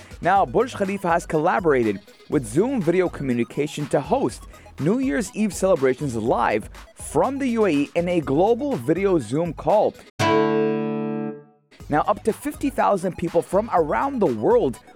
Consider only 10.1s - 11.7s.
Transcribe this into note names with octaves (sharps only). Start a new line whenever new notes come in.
D3 A3 E4